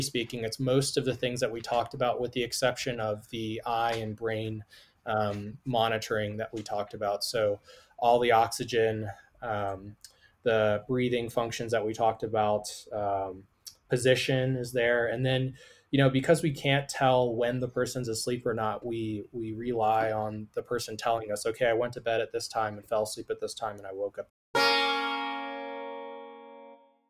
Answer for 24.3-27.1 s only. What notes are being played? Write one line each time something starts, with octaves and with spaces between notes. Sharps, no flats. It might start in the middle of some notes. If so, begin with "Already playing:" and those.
A#3 C#4 A#4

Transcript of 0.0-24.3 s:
speaking, it's most of the things that we talked about, with the exception of the eye and brain um, monitoring that we talked about. So all the oxygen, um, the breathing functions that we talked about, um, position is there and then you know because we can't tell when the person's asleep or not we we rely on the person telling us okay i went to bed at this time and fell asleep at this time and i woke up